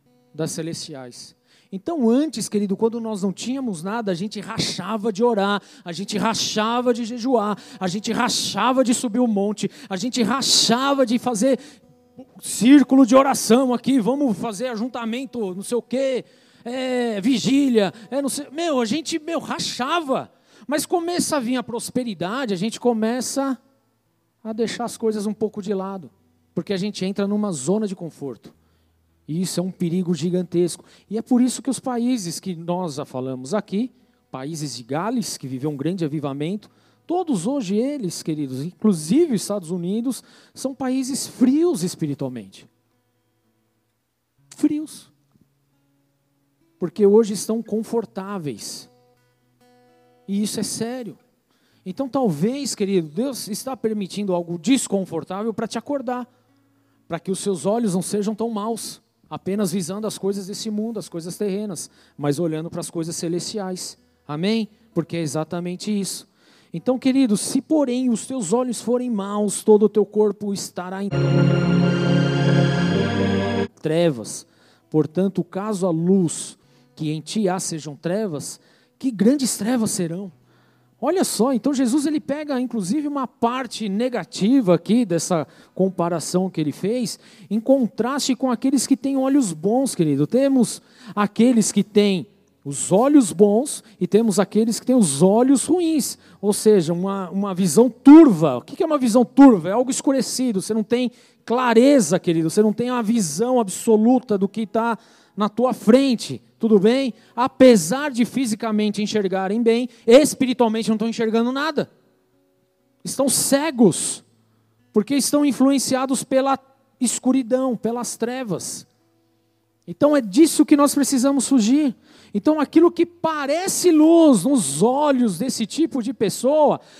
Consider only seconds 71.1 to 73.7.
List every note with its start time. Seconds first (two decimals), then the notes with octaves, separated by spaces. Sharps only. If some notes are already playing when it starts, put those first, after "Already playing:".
Already playing: D#2 C#3 F3 F6
71.80 G6
72.31 G#6
72.83 G2 G3 A#3 G#6
73.34 G#6